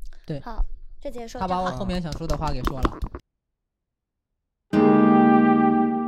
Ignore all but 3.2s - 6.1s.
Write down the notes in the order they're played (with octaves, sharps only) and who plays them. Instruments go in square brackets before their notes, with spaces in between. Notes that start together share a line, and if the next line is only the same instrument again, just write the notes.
[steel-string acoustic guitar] D2 G#3 [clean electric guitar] A#3 D#4 [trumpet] G4